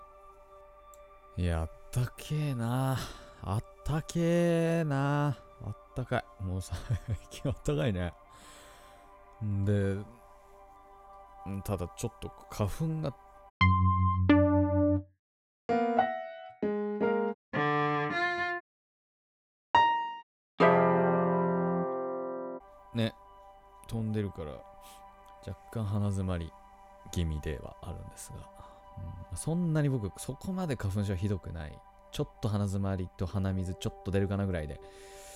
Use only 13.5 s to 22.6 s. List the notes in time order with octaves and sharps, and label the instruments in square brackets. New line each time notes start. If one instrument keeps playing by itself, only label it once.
[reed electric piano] F#2 [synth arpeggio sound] C6
[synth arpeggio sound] D4
[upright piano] A#3 B3
E5 F#5 A#6
G#3
G#3 A#3 A#4 F5
[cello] D3
F4
[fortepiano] A#5
[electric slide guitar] F2 [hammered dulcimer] C3 F3 G3 [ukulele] G#4 C5 E5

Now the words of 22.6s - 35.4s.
ね、飛んでるから、若干鼻詰まり気味ではあるんですが、うんそんなに僕、そこまで花粉症ひどくない。ちょっと鼻詰まりと鼻水ちょっと出るかなぐらいで、